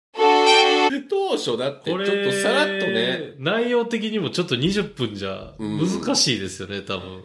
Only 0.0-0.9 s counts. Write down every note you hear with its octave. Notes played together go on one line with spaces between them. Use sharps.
D4 F#4 A4
G5